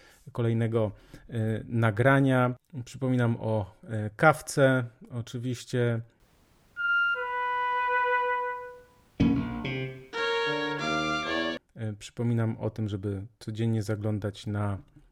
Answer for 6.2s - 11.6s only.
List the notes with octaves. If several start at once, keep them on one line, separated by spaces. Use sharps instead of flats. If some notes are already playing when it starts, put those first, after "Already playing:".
F6
B4
A#2 F3 A#3 C#4
A#1
C3
A#4 C#5
D3
D#2 F5 D6
E2 C#5 D5